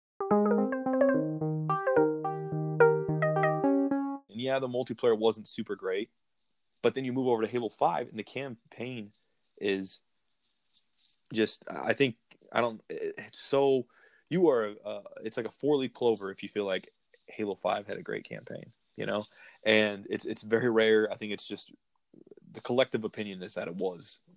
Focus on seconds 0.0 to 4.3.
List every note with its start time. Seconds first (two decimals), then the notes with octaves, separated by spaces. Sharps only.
0.20 G4
0.31 G#3 G#4
0.46 G#4
0.51 A#4
0.58 C4
0.72 C5
0.86 C4
0.93 C5
1.01 C#5
1.09 C5
1.14 D#3
1.41 D#3
1.69 G4
1.87 C5
1.96 D#3 A#4
2.24 G4
2.52 D#3
2.80 G4 A#4
3.09 D#3
3.22 D#5
3.36 G4
3.43 D#5
3.64 C#4
3.91 C#4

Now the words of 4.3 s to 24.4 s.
And yeah, the multiplayer wasn't super great, but then you move over to Halo Five, and the campaign is just I think I don't. It's so you are. Uh, it's like a four leaf clover if you feel like Halo Five had a great campaign, you know. And it's it's very rare. I think it's just the collective opinion is that it was